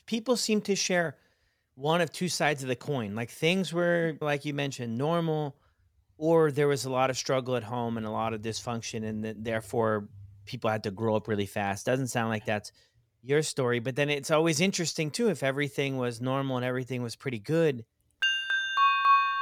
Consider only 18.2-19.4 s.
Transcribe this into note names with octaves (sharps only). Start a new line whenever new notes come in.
G6 F7
G6
C#6
C#6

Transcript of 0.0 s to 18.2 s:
People seem to share one of two sides of the coin. Like things were, like you mentioned, normal, or there was a lot of struggle at home and a lot of dysfunction, and therefore people had to grow up really fast. Doesn't sound like that's your story. But then it's always interesting too if everything was normal and everything was pretty good,